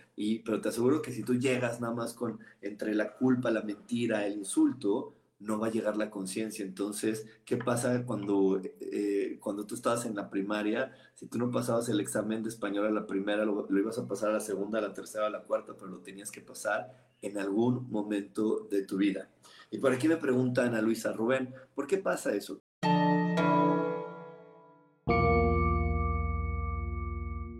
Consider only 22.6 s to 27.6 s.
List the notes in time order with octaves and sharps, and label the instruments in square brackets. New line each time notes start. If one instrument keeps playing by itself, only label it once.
[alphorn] D3 [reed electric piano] F3 [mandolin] D#5 A5 A#5
[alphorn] D3 [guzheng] E3 [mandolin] C#4
[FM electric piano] B1 E2 A#3 F4 D6 C#7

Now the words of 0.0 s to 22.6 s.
Y, pero te aseguro que si tú llegas nada más con entre la culpa, la mentira, el insulto, no va a llegar la conciencia. Entonces, ¿qué pasa cuando, eh, cuando tú estabas en la primaria? Si tú no pasabas el examen de español a la primera, lo, ibas a pasar a la segunda, a la tercera, a la cuarta, pero lo tenías que pasar en algún momento de tu vida. Y por aquí me pregunta Ana Luisa Rubén, ¿por qué pasa eso?